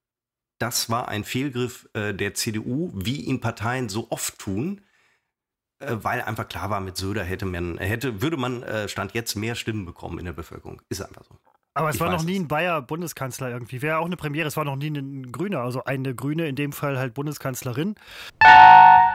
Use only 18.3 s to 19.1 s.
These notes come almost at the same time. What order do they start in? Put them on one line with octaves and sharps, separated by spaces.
A5 F#5 A#5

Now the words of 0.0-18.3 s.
das war ein Fehlgriff äh, der CDU, wie ihn Parteien so oft tun, äh, weil einfach klar war, mit Söder hätte man, hätte, würde man äh, Stand jetzt mehr Stimmen bekommen in der Bevölkerung. Ist einfach so. Aber es ich war noch nie ein Bayer Bundeskanzler irgendwie. Wäre auch eine Premiere. Es war noch nie ein Grüner, also eine Grüne, in dem Fall halt Bundeskanzlerin.